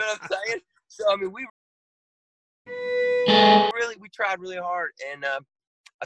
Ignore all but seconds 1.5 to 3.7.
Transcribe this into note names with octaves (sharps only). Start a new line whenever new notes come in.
B4
G#3 A4 G#5